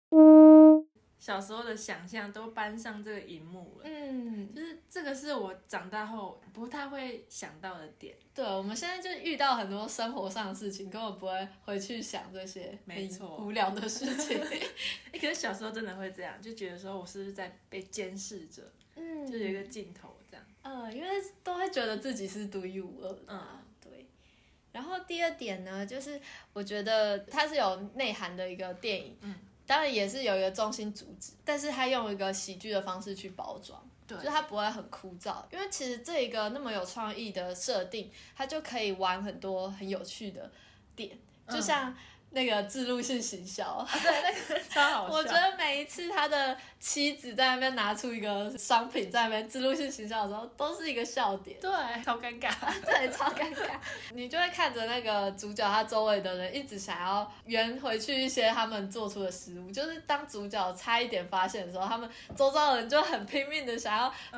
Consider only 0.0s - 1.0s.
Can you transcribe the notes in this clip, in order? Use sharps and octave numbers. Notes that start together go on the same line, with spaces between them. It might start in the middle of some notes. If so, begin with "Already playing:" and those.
D#4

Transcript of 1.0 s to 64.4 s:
小时候的想象都搬上这个荧幕了。嗯，就是这个是我长大后不太会想到的点。对，我们现在就遇到很多生活上的事情，根本不会回去想这些没错无聊的事情。哎，可是小时候真的会这样，就觉得说我是不是在被监视着？嗯，就有一个镜头这样。嗯，因为都会觉得自己是独一无二的。嗯。然后第二点呢，就是我觉得它是有内涵的一个电影，嗯，当然也是有一个中心主旨，但是他用一个喜剧的方式去包装，对，就是他不会很枯燥，因为其实这一个那么有创意的设定，他就可以玩很多很有趣的点，就像。那个自录性行销，对，那个 超好笑。我觉得每一次他的妻子在那边拿出一个商品在那边自录性行销的时候，都是一个笑点。对，超尴尬，对，超尴尬。你就会看着那个主角他周围的人一直想要圆回去一些他们做出的失误，就是当主角差一点发现的时候，他们周遭的人就很拼命的想要